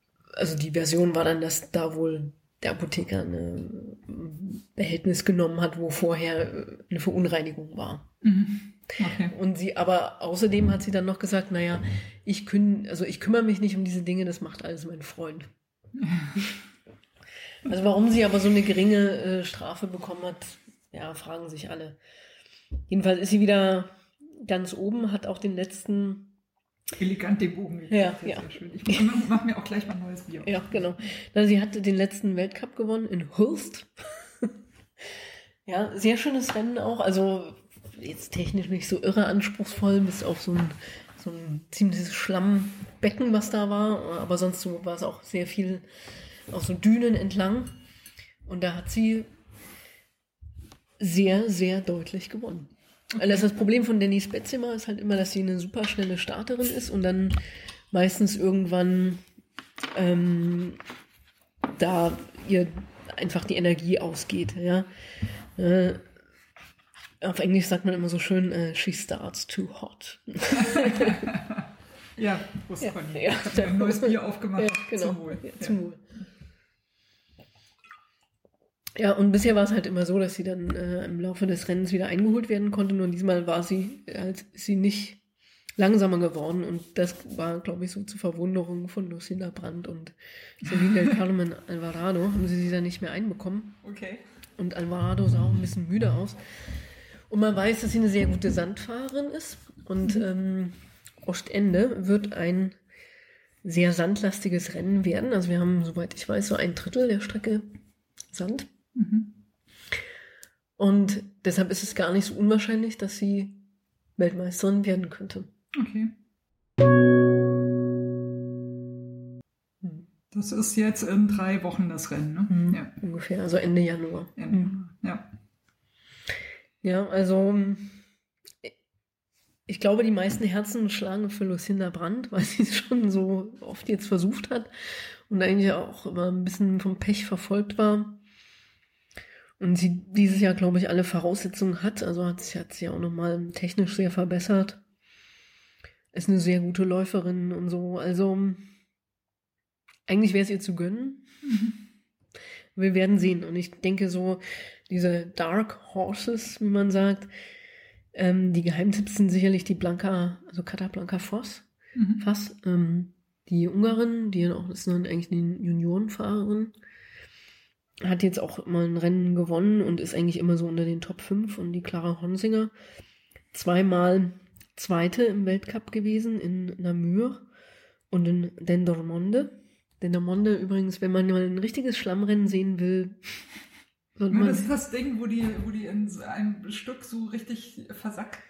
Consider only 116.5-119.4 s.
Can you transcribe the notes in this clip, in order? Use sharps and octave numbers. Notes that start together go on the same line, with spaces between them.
B2 C#5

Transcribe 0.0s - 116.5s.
also die Version war dann, dass da wohl der Apotheker ein Behältnis genommen hat, wo vorher eine Verunreinigung war. Mhm. Okay. Und sie, aber außerdem hat sie dann noch gesagt, naja, ich kün, also ich kümmere mich nicht um diese Dinge, das macht alles mein Freund. also warum sie aber so eine geringe äh, Strafe bekommen hat, ja, fragen sich alle. Jedenfalls ist sie wieder ganz oben, hat auch den letzten Elegant den Bogen gekriegt. Ja, sehr, ja. Sehr schön. Ich mache mach mir auch gleich mal ein neues Bier. Ja, genau. Na, sie hatte den letzten Weltcup gewonnen in Hulst. ja, sehr schönes Rennen auch. Also jetzt technisch nicht so irre anspruchsvoll, bis auf so ein, so ein ziemliches Schlammbecken, was da war. Aber sonst so war es auch sehr viel auf so Dünen entlang. Und da hat sie sehr, sehr deutlich gewonnen. Okay. Also das Problem von Denise Betzimer ist halt immer, dass sie eine super schnelle Starterin ist und dann meistens irgendwann ähm, da ihr einfach die Energie ausgeht. Ja. Äh, auf Englisch sagt man immer so schön, äh, she starts too hot. ja, Prost, Ja, Conny. ja. Ich habe ein neues Bier aufgemacht. Ja, genau. Zum Wohl. Ja, zum Wohl. Ja, und bisher war es halt immer so, dass sie dann äh, im Laufe des Rennens wieder eingeholt werden konnte. Nur diesmal war sie, halt, sie nicht langsamer geworden. Und das war, glaube ich, so zur Verwunderung von Lucinda Brandt und Celine del Carmen Alvarado. Haben sie sie dann nicht mehr einbekommen. Okay. Und Alvarado sah auch ein bisschen müde aus. Und man weiß, dass sie eine sehr gute Sandfahrerin ist. Und ähm, Ostende wird ein sehr sandlastiges Rennen werden. Also wir haben, soweit ich weiß, so ein Drittel der Strecke Sand. Mhm. Und deshalb ist es gar nicht so unwahrscheinlich, dass sie Weltmeisterin werden könnte. Okay.